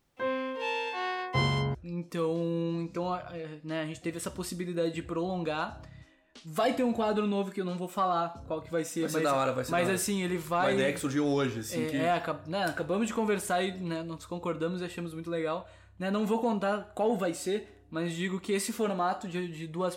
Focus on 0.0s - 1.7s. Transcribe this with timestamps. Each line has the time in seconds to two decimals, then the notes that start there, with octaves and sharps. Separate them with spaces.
0.19 C4 C5
0.58 A#4 A5
0.94 F#4
1.34 F#1 C#2 C6